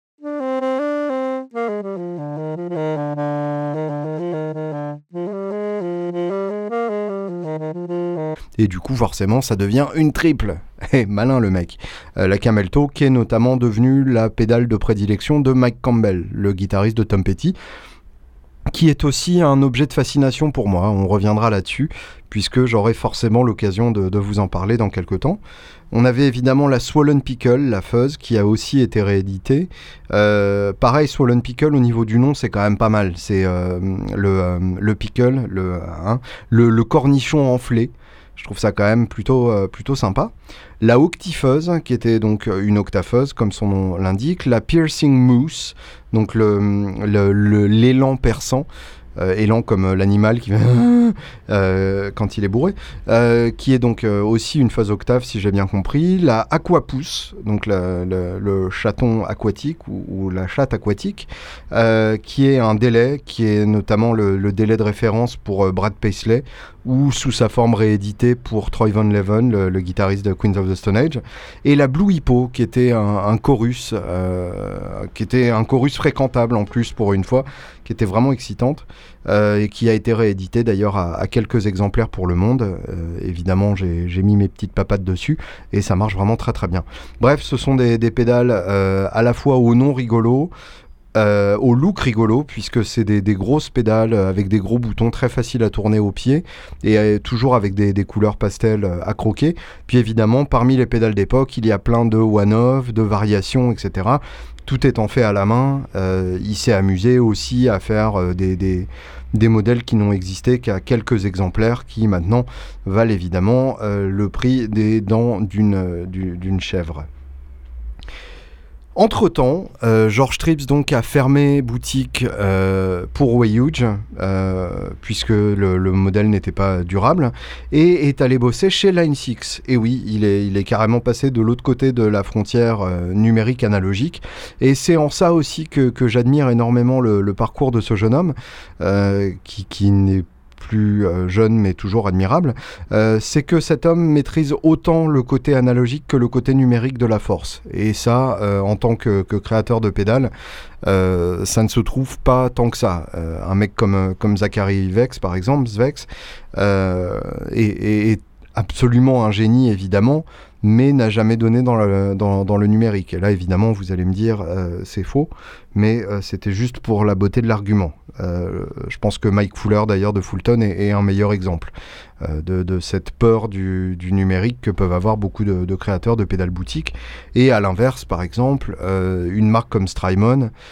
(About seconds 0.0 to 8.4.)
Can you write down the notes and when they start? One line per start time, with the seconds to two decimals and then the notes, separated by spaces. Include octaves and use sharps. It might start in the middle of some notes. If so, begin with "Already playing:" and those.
0.21 D4
0.40 C4
0.61 C4
0.79 D4
1.09 C4
1.54 A#3
1.69 G#3
1.82 G3
1.97 F3
2.18 D3
2.37 D#3
2.56 F3
2.69 F3
2.76 D#3
2.96 D3
3.15 D3
3.74 D#3
3.89 D3
4.05 D#3
4.19 F3
4.33 D#3
4.54 D#3
4.72 D3
5.13 F3
5.27 G#3
5.32 G3
5.51 G#3
5.81 F3
6.11 F3
6.30 G3
6.50 G#3
6.70 A#3
6.89 G#3
7.09 G3
7.29 F3
7.44 D#3
7.59 D#3
7.74 F3
7.87 F3
8.17 D#3